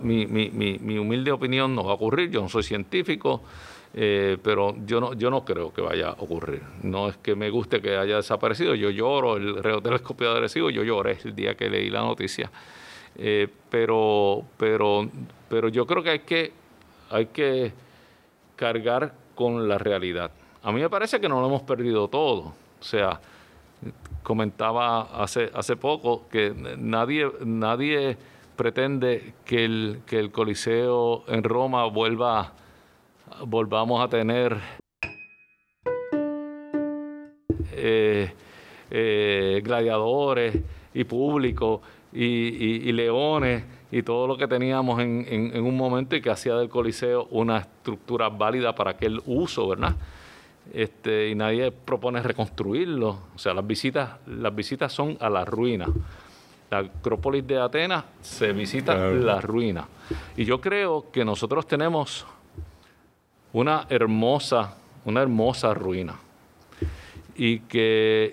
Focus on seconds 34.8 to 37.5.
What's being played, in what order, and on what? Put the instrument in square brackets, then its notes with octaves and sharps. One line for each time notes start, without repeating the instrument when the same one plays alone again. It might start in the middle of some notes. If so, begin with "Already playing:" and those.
[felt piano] D#7
B4
D4
D4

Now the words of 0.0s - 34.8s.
mi, mi, mi, mi humilde opinión no va a ocurrir, yo no soy científico, eh, pero yo no, yo no creo que vaya a ocurrir. No es que me guste que haya desaparecido, yo lloro, el radiotelescopio agresivo, yo lloré el día que leí la noticia. Eh, pero, pero, pero yo creo que hay que, hay que cargar con la realidad. A mí me parece que no lo hemos perdido todo. O sea, comentaba hace, hace poco que nadie, nadie pretende que el, que el Coliseo en Roma vuelva volvamos a tener